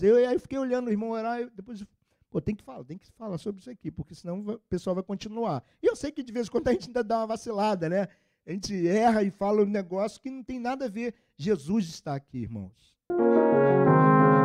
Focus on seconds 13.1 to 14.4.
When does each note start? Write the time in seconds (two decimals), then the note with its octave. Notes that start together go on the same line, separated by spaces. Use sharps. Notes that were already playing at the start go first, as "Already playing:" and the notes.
Already playing: F4
13.18 A#3 C#4
13.36 D#4
13.52 C#3
13.69 F#3
13.86 D#3 C4
14.03 G#3
14.20 C#3